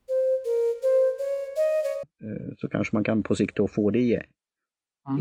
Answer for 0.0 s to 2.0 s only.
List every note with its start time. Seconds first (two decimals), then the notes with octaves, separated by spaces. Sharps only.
0.08 C5
0.45 A#4
0.82 C5
1.19 C#5
1.56 D#5
1.84 C#5